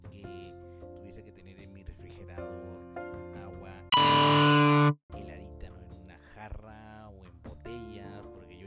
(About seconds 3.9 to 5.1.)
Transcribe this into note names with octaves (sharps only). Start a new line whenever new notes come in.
D3 B5